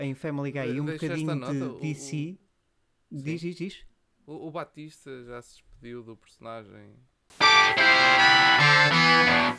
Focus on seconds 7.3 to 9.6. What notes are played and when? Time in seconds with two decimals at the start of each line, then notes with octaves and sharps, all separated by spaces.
7.42 G4 A4 D6
7.77 E4 F4 G4 C5
8.18 F#5 A5 B5
8.59 D3 A4 C5
8.92 E3 B3
9.27 E2 B2